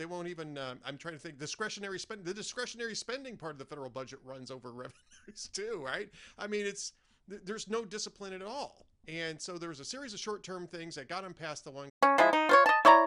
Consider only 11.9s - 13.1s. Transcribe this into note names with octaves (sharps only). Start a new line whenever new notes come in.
C#4
F3 G#3 E4
D#4
F4 C5 C#5
D#5 A5
E4 C#5 D5 A#5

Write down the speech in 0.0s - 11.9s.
They won't even um, i'm trying to think discretionary spending the discretionary spending part of the federal budget runs over revenues too right? I mean it's there's no discipline at all. And so there was a series of short-term things that got them past the one